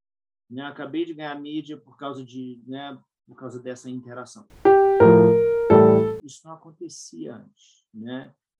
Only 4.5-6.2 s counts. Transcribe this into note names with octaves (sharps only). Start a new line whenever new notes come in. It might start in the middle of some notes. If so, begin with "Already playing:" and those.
G4
A2 F3 A#4
A2 E3 G3 A4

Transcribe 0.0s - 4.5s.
Né? Acabei de ganhar mídia por causa de, né, por causa dessa interação.